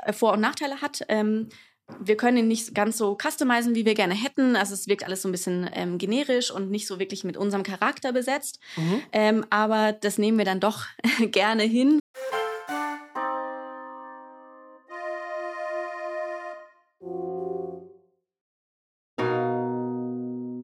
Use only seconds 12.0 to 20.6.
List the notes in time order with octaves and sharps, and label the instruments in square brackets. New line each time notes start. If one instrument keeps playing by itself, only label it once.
[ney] C5
[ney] A4 [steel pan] F5 G5 C6
[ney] D4 [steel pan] F#5
[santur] C4 D#4 D5
[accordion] F4 D#5
[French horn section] F#2 F3 F#4 [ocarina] F4
[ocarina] G4
[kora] B2 D#4 A#4 F5